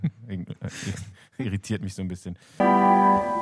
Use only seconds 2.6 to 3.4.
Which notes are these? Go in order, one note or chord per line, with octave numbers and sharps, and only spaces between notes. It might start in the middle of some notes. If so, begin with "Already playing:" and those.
Already playing: G3 B3 E4 G4 D5 G5 B5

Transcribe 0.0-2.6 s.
äh, irritiert mich so ein bisschen.